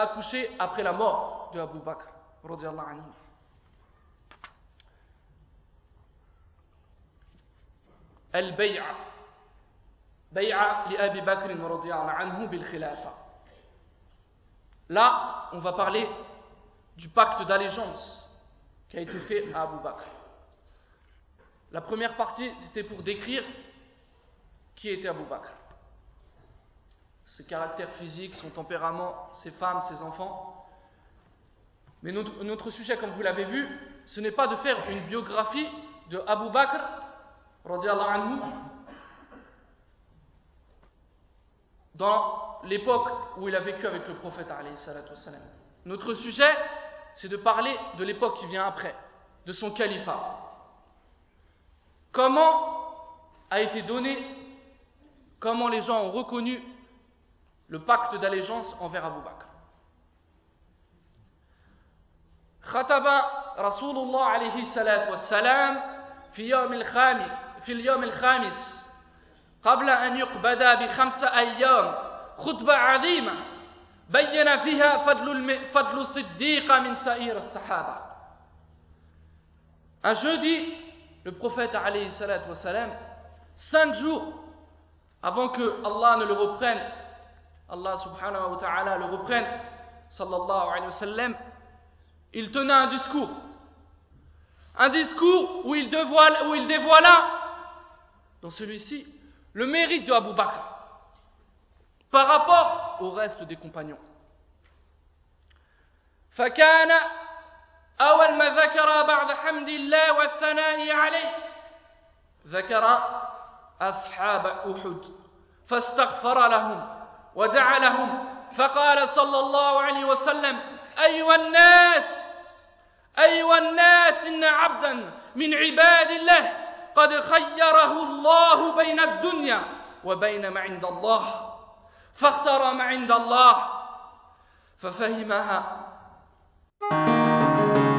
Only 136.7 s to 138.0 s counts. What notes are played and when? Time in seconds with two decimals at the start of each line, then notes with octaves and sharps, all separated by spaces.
136.82 G#4
136.90 D#3 D#4 F#4
137.07 A#3
137.24 D#3
137.41 C#3
137.58 G#3
137.75 C#3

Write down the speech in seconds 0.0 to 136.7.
accouché après la mort de Abu Bakr. anhu. البيعة بيعة لأبي بكر رضي الله عنه بالخلافة Là, on va parler du pacte d'allégeance qui a été fait à Abu Bakr. La première partie, c'était pour décrire qui était Abu Bakr Ses caractères physiques, son tempérament, ses femmes, ses enfants. Mais notre, sujet, comme vous l'avez vu, ce n'est pas de faire une biographie de Abu Bakr, anhu, dans l'époque où il a vécu avec le prophète. Notre sujet, c'est de parler de l'époque qui vient après, de son califat. Comment a été donné, comment les gens ont reconnu le pacte d'allégeance envers Abu Bakr? خطب رسول الله عليه الصلاة والسلام في يوم الخامس في اليوم الخامس قبل أن يقبض بخمس أيام خطبة عظيمة بين فيها فضل فضل الصديق من سائر الصحابة. Un jeudi, le prophète alayhi salatu wassalam, cinq jours avant que Allah ne le reprenne, Allah subhanahu wa ta'ala le reprenne, sallallahu alayhi wa sallam, il tenait un discours. Un discours où il, dévoila, où il dévoila, dans celui-ci, le mérite de Abu Bakr par rapport au reste des compagnons. فكان أول ما ذكر بعد حمد الله والثناء عليه ذكر أصحاب أحد فاستغفر لهم ودعا لهم فقال صلى الله عليه وسلم أيها الناس أيها الناس إن عبدا من عباد الله قد خيره الله بين الدنيا وبين ما عند الله فاختار ما عند الله ففهمها